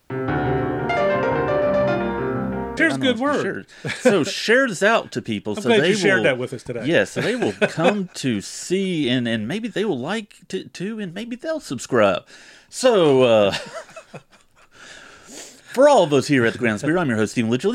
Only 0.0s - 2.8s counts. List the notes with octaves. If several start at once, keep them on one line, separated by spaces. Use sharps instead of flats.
C3
D2
C3
D2
A#3
F5
G3 D5
C5
C3
A#4
D2 C5
C3 D5
D5
C2
D5
C2 F4
A#3
C3
C2
A#3